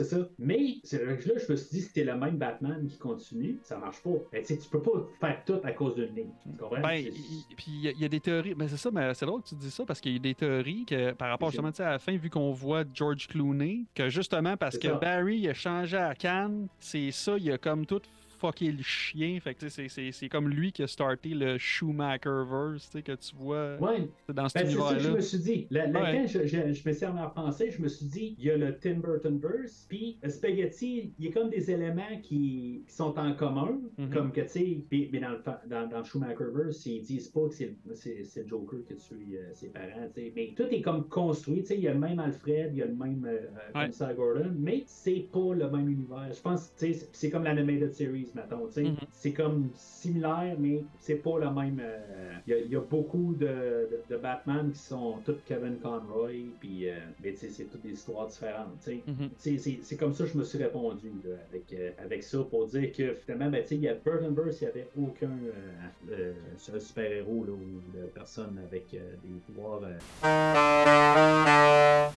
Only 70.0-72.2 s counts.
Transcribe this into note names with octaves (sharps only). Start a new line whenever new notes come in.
D#3
D3
D3
D#3
D3